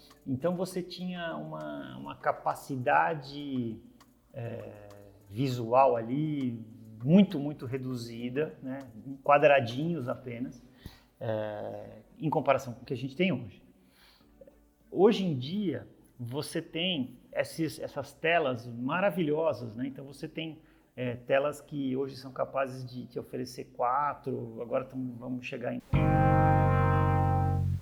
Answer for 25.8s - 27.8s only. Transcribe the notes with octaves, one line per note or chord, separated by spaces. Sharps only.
F#1 B2 D#3 C4